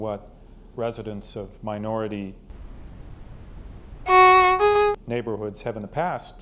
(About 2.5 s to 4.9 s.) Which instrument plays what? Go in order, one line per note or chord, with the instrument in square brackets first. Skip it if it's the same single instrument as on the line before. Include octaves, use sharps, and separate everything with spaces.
[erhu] F#4
G#4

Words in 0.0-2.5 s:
what residents of minority